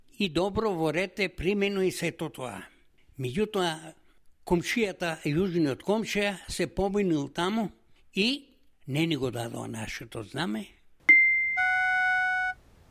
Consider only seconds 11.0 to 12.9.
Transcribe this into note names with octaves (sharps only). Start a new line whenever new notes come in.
C7
F#5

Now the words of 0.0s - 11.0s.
и добро во рете примено и сето тоа. Меѓутоа, комшијата, јужниот комшија, се побинил таму и не ни го дадоа нашето знаме.